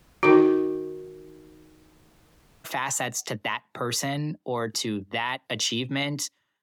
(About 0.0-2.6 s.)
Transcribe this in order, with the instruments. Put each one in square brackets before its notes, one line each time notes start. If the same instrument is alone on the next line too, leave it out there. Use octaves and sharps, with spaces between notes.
[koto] D#3 D#4 [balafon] F#4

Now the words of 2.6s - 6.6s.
facets to that person or to that achievement